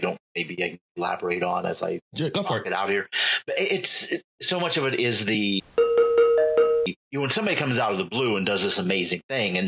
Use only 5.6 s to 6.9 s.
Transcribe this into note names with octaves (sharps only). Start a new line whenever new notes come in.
A#4
A#4
A#4
D#5
A#4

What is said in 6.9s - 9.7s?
you know, when somebody comes out of the blue and does this amazing thing and